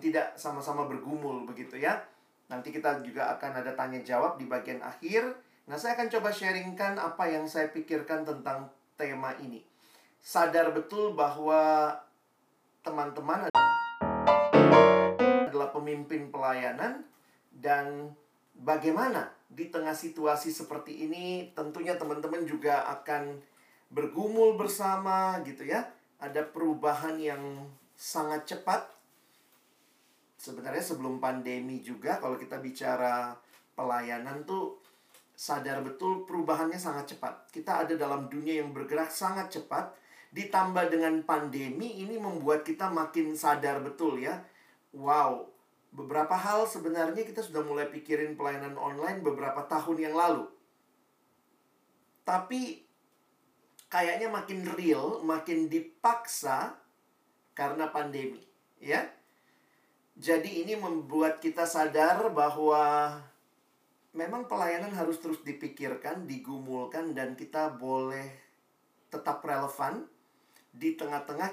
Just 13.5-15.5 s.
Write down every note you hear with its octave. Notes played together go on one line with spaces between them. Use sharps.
A#5 F6
D#1
D5 F5 A5 B5
D3 F3 A3 C#4 D#4
F#2 E4 A#4 C#5 D5 C6
B3 C4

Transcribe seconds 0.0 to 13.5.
tidak sama-sama bergumul begitu ya. Nanti kita juga akan ada tanya jawab di bagian akhir. Nah, saya akan coba sharingkan apa yang saya pikirkan tentang tema ini. Sadar betul bahwa teman-teman